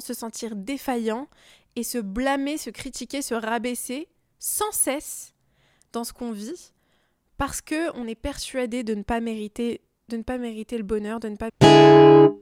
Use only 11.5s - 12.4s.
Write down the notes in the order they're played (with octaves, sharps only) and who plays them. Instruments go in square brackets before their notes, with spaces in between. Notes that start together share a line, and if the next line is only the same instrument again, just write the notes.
[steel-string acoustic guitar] D3 G#3 E4 G#4